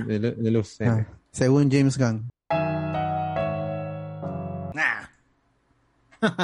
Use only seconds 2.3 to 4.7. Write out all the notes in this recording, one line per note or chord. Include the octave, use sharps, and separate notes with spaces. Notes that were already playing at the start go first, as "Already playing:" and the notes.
F#2 D#3 E5 G#5
D#5 F#5
G#2 D#3 C#5 E5
F#2 C#3 E3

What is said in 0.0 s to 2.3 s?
el, en el- en el UCM. Ah, según James Gunn.